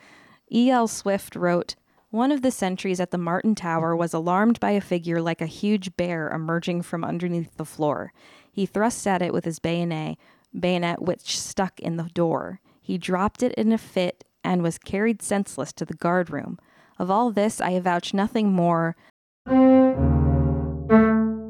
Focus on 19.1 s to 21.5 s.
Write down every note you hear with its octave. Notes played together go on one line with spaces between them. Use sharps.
C4
D#2 C#3
A3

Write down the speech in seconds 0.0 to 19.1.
E.L. Swift wrote One of the sentries at the Martin Tower was alarmed by a figure like a huge bear emerging from underneath the floor. He thrust at it with his bayonet, bayonet which stuck in the door. He dropped it in a fit and was carried senseless to the guard room. Of all this, I avouch nothing more